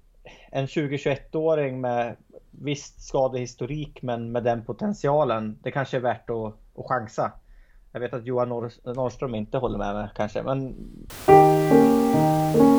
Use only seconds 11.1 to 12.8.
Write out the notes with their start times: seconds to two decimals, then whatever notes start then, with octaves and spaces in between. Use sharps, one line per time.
11.28 D#3 G4 G5
11.70 A#3 C#4
12.13 D#3
12.54 A#3
12.60 C#4